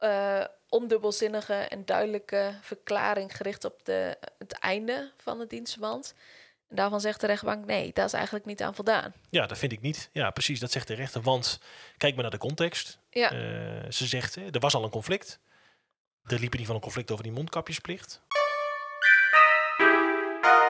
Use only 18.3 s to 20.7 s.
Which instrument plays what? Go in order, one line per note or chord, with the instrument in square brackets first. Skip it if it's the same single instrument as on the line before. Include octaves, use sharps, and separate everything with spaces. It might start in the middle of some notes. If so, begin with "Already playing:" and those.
[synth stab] D5 C#6
F#6 G6 A6 B6 D7
D#5 A#5 D#6 E6 B6
E4 G4 G#4
F4 A#4 D#5 F#5